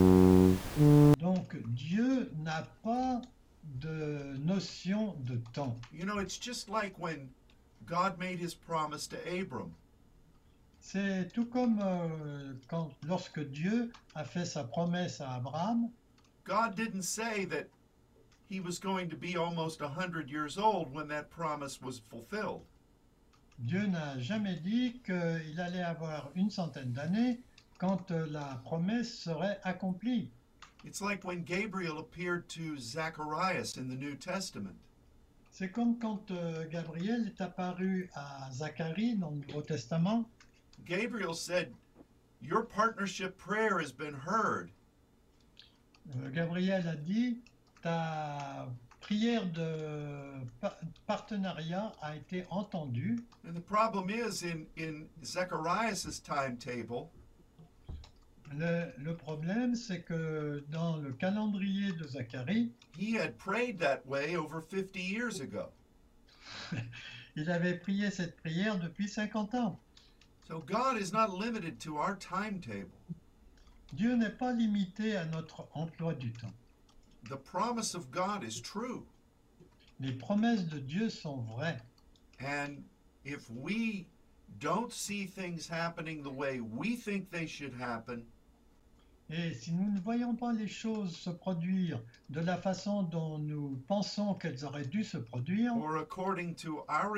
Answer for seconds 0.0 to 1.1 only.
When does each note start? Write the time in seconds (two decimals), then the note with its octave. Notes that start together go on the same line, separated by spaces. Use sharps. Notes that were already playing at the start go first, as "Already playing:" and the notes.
Already playing: F#2
0.78 D3